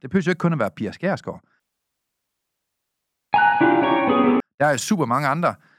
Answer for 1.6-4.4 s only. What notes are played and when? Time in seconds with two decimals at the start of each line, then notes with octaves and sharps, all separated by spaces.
3.34 G#5 A#5 F#6
3.61 D4 E4 F4 G4
3.82 C#4 C#5 G5 A#5 C#6
4.07 B3 C#4 G#4
4.24 B3 C4 G4 A4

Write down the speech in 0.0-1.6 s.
Det behøver jo ikke kun at være Pia Skærsgaard.